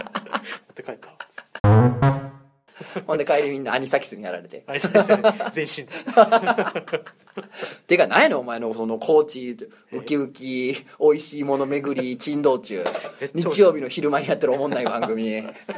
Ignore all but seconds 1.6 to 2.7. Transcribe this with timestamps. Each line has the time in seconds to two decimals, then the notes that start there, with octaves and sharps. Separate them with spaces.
1.64 G#2
1.72 A2
1.80 B2
2.02 C#3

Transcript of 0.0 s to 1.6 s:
て帰った